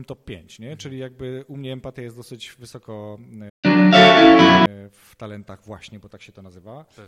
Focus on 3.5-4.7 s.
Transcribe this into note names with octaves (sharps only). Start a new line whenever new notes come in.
F#3 D4
F#4 A4 B4 C#5 E5 F5
C#4 E4
F#2 B2 F#3 E4